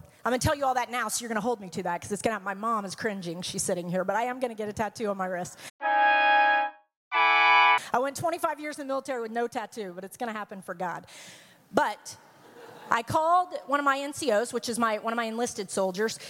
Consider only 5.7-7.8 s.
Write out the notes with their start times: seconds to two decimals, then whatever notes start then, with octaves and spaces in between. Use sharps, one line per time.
5.82 C#4 D#4 E4 G#5
7.13 E4 A4 F#5 G#5 B5 D6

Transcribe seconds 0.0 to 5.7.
I'm to tell you all that now, so you're to hold me to that because it's to. My mom is cringing. She's sitting here, but I am to get a tattoo on my wrist.